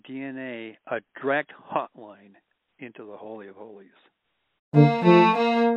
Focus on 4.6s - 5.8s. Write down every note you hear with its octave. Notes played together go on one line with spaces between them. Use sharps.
D3 A#3
F3 A3
A#3